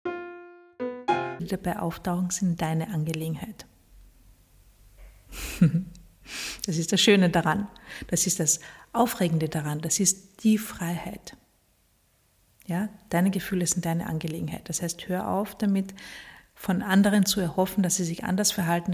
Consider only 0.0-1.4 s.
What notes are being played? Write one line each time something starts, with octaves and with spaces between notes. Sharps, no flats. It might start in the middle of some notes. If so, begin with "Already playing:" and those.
F4
B3
C3 C4 F4 G#5